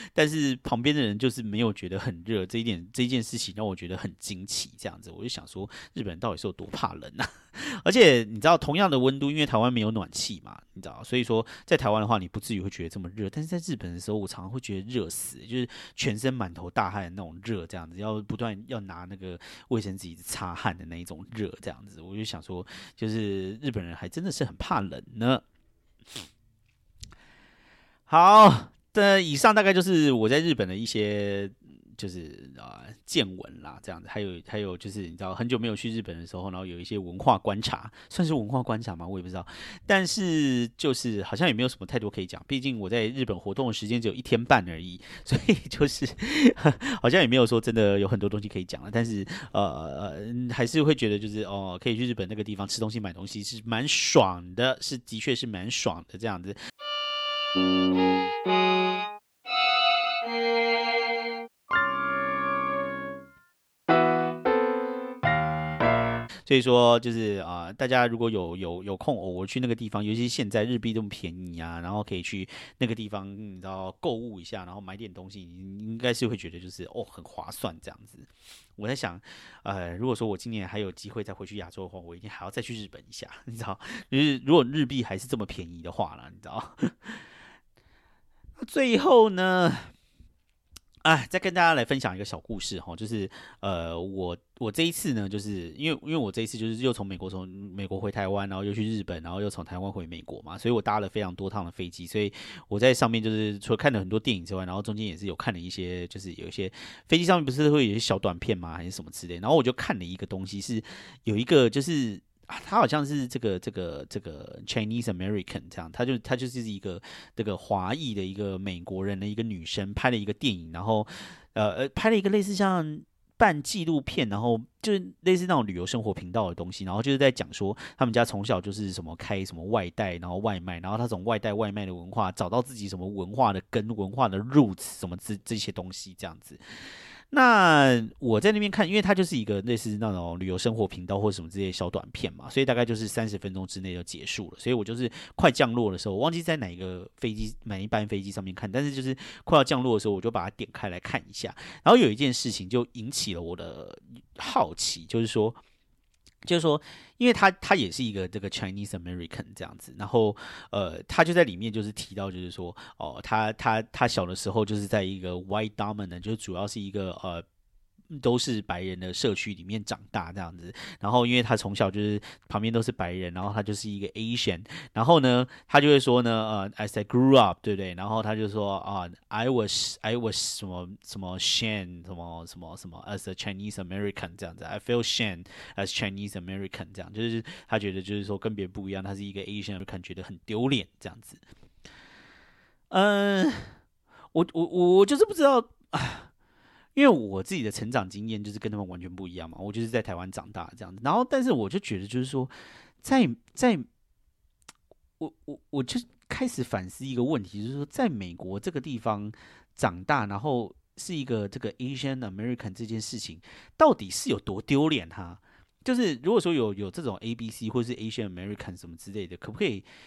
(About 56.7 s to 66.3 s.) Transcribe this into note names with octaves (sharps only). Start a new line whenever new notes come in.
D5 F6
F#2
G#4 A#4
F#3 G#3 D#6
F5 F#5 D#6 E6 F#6
A#3 G5 C7
C2 C#4 C#5 C6 D6 F6 A6
E3 B3 F#4 B4 E5
B3 C4 A4
D#2 F5 A#6
A#1 A#3 E5 F5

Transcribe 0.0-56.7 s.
但是旁边的人就是没有觉得很热，这一点这一件事情让我觉得很惊奇。这样子，我就想说，日本人到底是有多怕冷啊？而且你知道，同样的温度，因为台湾没有暖气嘛，你知道，所以说在台湾的话，你不至于会觉得这么热。但是在日本的时候，我常常会觉得热死，就是全身满头大汗的那种热，这样子要不断要拿那个卫生纸擦汗的那一种热，这样子，我就想说。就是日本人还真的是很怕冷呢。好的，以上大概就是我在日本的一些。就是啊，见闻啦，这样子，还有还有，就是你知道，很久没有去日本的时候，然后有一些文化观察，算是文化观察吗？我也不知道。但是就是好像也没有什么太多可以讲，毕竟我在日本活动的时间只有一天半而已， 所以就是好像也没有说真的有很多东西可以讲了。但是呃，还是会觉得就是哦，可以去日本那个地方吃东西、买东西是蛮爽的，是的确是蛮爽的这样子。